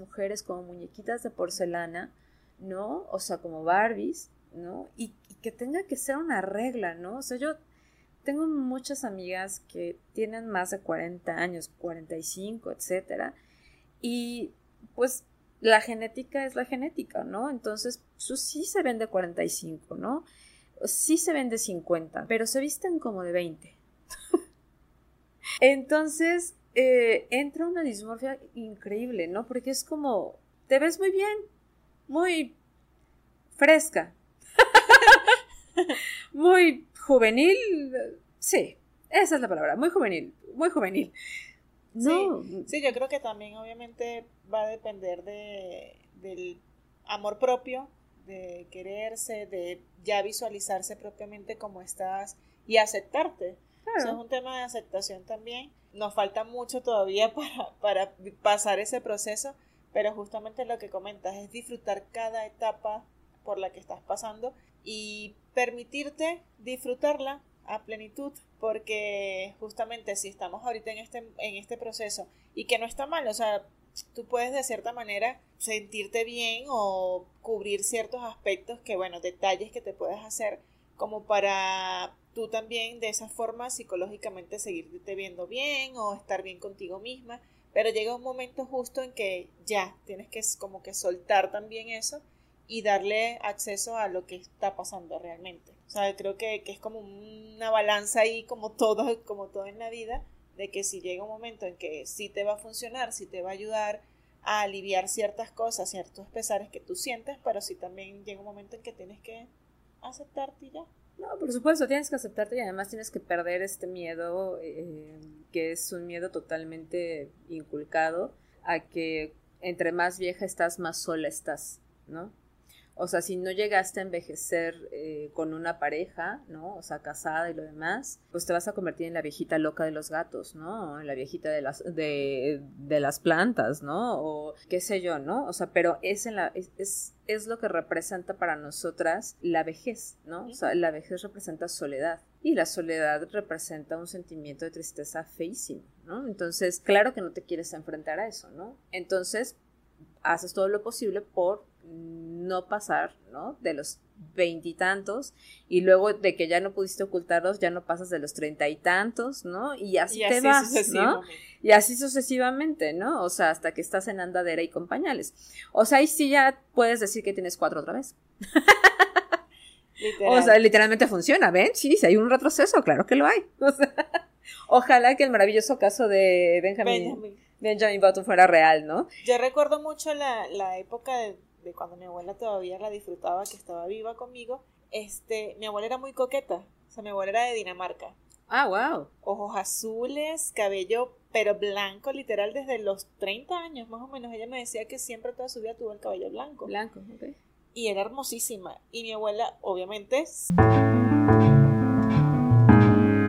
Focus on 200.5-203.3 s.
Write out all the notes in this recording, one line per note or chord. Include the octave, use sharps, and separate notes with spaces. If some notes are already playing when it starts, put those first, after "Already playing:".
Already playing: F3
A2 A3
C#4
B3
D4
A2 A3
C#3
A3
C4
A3
D3
B3
A#2
G#2 A#3
D4
C#4